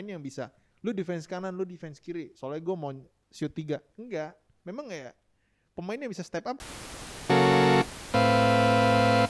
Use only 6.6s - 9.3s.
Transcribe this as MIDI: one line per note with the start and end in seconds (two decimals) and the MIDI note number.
7.30 7.81 49
7.30 7.81 54
7.30 7.81 58
7.30 7.81 66
7.30 7.81 69
8.14 9.25 45
8.14 9.25 60
8.14 9.25 71
8.14 9.25 77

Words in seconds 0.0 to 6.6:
yang bisa lu defense kanan lu defense kiri soalnya gue mau shoot tiga. Enggak. Memang ya pemain yang bisa step up